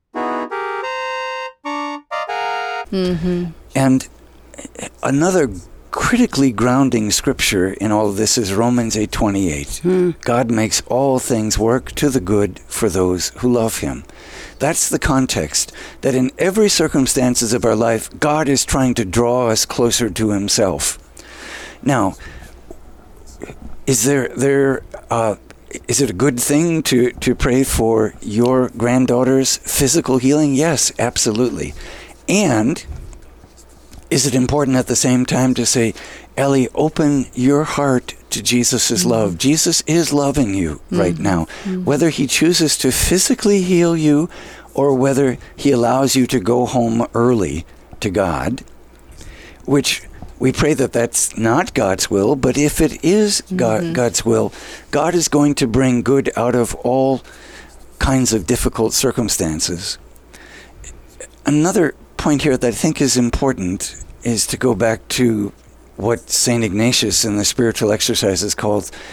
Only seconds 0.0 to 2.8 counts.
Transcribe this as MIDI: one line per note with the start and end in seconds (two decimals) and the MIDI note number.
0.15 0.43 59
0.15 0.43 63
0.15 0.43 64
0.15 0.43 66
0.15 0.43 68
0.51 0.81 67
0.51 0.81 68
0.51 0.81 70
0.83 1.46 72
0.83 1.46 82
1.65 1.95 62
1.65 1.95 82
1.65 1.95 85
1.65 1.95 86
2.12 2.23 74
2.12 2.23 75
2.12 2.23 77
2.12 2.23 82
2.12 2.23 84
2.12 2.23 86
2.28 2.80 68
2.28 2.80 70
2.28 2.80 77
2.28 2.80 78
2.28 2.80 80
2.28 2.80 82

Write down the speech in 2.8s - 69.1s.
Mm-hmm. And another critically grounding scripture in all of this is Romans 8:28. Hmm. God makes all things work to the good for those who love him. That's the context that in every circumstances of our life God is trying to draw us closer to himself. Now, is there there uh, is it a good thing to, to pray for your granddaughter's physical healing? Yes, absolutely. And is it important at the same time to say, Ellie, open your heart to Jesus' mm-hmm. love? Jesus is loving you mm-hmm. right now. Mm-hmm. Whether he chooses to physically heal you or whether he allows you to go home early to God, which we pray that that's not God's will, but if it is God, mm-hmm. God's will, God is going to bring good out of all kinds of difficult circumstances. Another point here that I think is important is to go back to what St. Ignatius in the spiritual exercises called